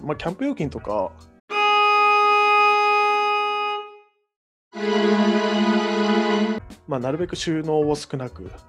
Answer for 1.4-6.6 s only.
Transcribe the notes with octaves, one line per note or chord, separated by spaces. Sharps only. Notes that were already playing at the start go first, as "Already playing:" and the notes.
G#4 D#6
G#3 A3 F4 G#4 B5 F#6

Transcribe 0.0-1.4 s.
まあ、キャンプ用品とか、